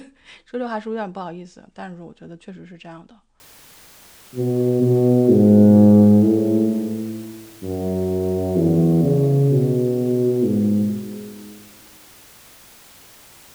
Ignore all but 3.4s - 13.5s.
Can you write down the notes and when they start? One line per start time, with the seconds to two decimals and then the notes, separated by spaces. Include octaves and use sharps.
4.35 B2
4.81 B2
5.29 G#2
6.22 A2
7.63 F#2
8.57 E2
9.03 C#3
9.51 B2
10.44 G#2